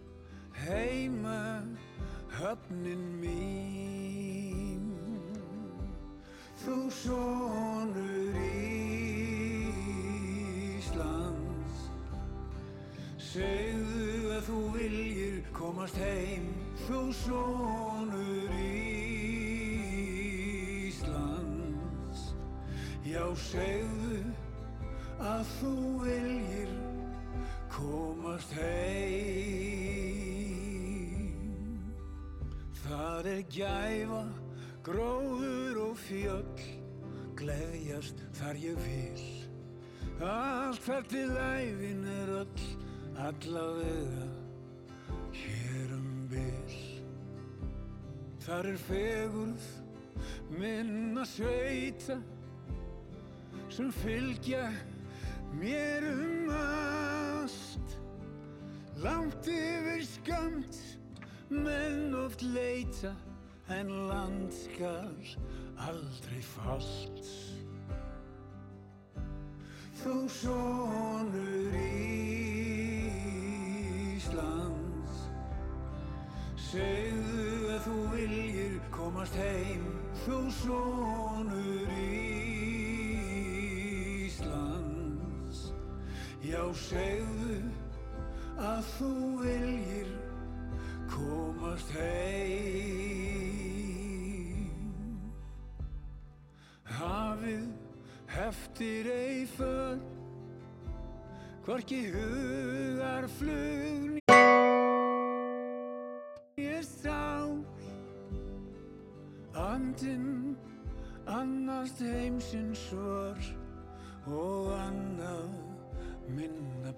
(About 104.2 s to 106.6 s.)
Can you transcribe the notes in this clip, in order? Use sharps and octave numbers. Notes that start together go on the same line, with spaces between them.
B3 C#5 D5 C#6 B6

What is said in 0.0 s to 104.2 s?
heima höfnin mín. Þú sonur Íslands, segðu að þú viljir komast heim. Þú sonur segðu að þú viljir komast heim. Það er gæfa, gróður og fjöll, gleðjast þar ég vil. Allt þar til æfin er öll, allavega hér um bil. Þar er fegurð minna sveita sem fylgja mér um allt. Langt yfir skamt, menn oft leita, en land skal aldrei falt. Þú sonur Íslands, segðu að þú viljir komast heim. Þú sonur Íslands, já segðu að þú viljir komast heim. Hafið heftir ei för, hvorki hugar flugn